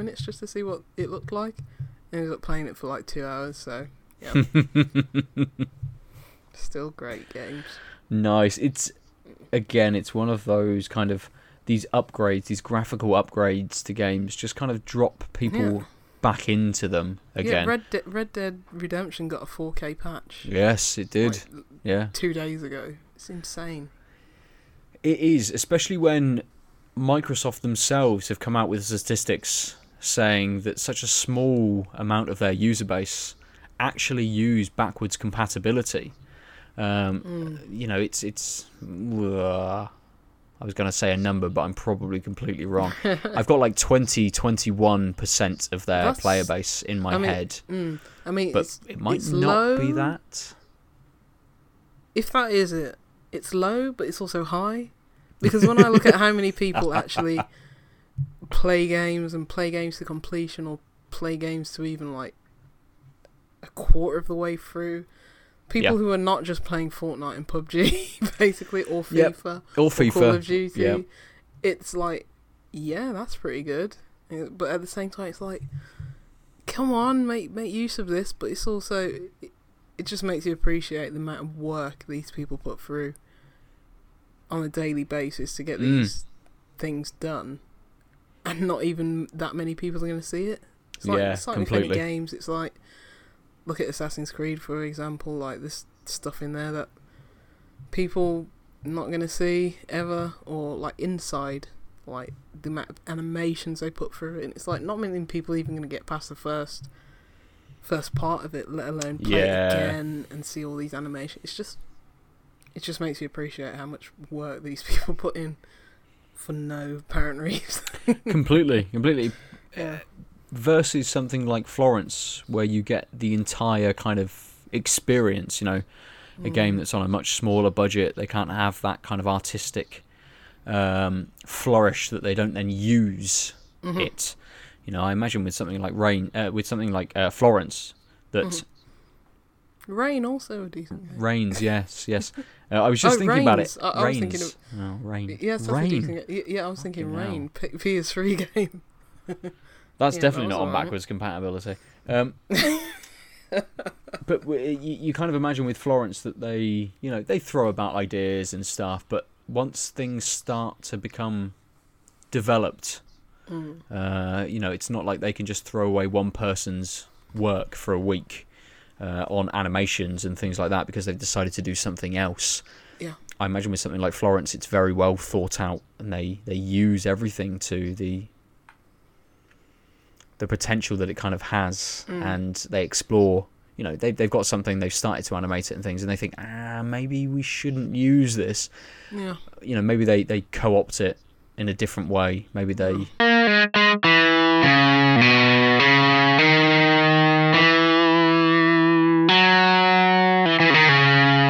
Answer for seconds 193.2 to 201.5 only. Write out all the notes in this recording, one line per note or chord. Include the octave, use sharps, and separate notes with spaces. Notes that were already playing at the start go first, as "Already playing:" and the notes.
Already playing: A#3
G#3
G#3
E3
C#3
A#2
B2
C#3
D#3
E3
F#3
E3
E3
C#3
D#3
C#3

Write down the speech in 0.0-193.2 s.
minutes just to see what it looked like. And Ended up playing it for like two hours. So yeah, still great games. Nice. It's again, it's one of those kind of these upgrades, these graphical upgrades to games, just kind of drop people Yeah. back into them Yeah, again. Red De- Red Dead Redemption got a 4K patch. yes, it did. like, Yeah. two days ago. It's insane. It is, especially when Microsoft themselves have come out with statistics saying that such a small amount of their user base actually use backwards compatibility. Um, You know, it's it's. uh, I was going to say a number, but I'm probably completely wrong. I've got like 20, 21 percent of their That's- player base in my I mean, head, Mm. I mean, but it might not be that. if that is it, it's low, but it's also high. Because when I look at how many people actually play games and play games to completion or play games to even like a quarter of the way through, people Yeah. who are not just playing Fortnite and PUBG, basically, or FIFA, Or or FIFA. Call of Duty, yeah. it's like, yeah, that's pretty good. But at the same time, it's like, come on, make make use of this. But it's also, it, it just makes you appreciate the amount of work these people put through on a daily basis to get Mm. these things done, and not even that many people are going to see it. It's like, Yeah, it's like completely. games. It's like, look at Assassin's Creed for example. Like this stuff in there that people not going to see ever, or like inside, like the amount of animations they put through it. And it's like not many people even going to get past the first first part of it, let alone play Yeah. it again and see all these animations. It's just it just makes you appreciate how much work these people put in for no apparent reason. completely, completely. Yeah. Versus something like Florence, where you get the entire kind of experience. You know, a game Mm. that's on a much smaller budget. They can't have that kind of artistic um, flourish that they don't then use Mhm. it. You know, I imagine with something like Rain, uh, with something like uh, Florence, that Mhm. Rain also a decent game. rains. Yes, yes. Uh, I was just Oh, thinking about it. Rains. I- I was rains. thinking oh, rain. Yes, rain. Yeah, I was thinking Fucking. Rain, P- PS3 game. That's Yeah, definitely that not on alright. backwards compatibility. Um, but you, you kind of imagine with Florence that they, you know, they throw about ideas and stuff, but once things start to become developed, Mm. uh, you know, it's not like they can just throw away one person's work for a week uh, on animations and things like that because they've decided to do something else. Yeah. I imagine with something like Florence, it's very well thought out, and they they use everything to the the potential that it kind of has, Mm. and they explore. You know, they've they've got something, they've started to animate it and things, and they think, ah, maybe we shouldn't use this. Yeah. You know, maybe they they co-opt it in a different way. Maybe they